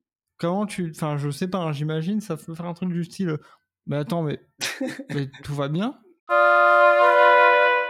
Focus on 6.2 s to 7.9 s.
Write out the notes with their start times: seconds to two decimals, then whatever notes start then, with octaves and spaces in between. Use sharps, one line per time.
6.30 F4 D5 D#6
7.03 B4